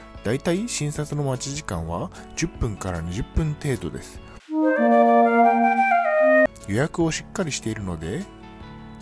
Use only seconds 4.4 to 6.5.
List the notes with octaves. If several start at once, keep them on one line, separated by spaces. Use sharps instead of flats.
D#4
C5
A#3 D5
D5
D5
F5
G5
G5
G5
F5
D#5
C4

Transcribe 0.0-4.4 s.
だいたい診察の待ち時間は10分から20分程度です。